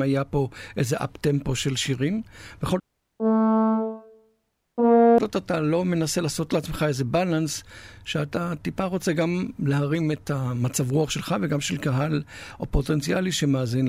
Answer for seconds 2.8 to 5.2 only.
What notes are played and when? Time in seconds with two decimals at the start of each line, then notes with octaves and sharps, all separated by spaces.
3.21 A3
4.79 A#3